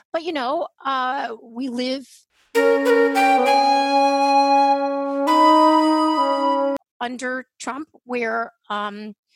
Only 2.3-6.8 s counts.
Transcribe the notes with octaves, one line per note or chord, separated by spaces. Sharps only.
C#4 A#4
B4
A#4
G5
B3
C#4 G#5
D#4 B5
C#4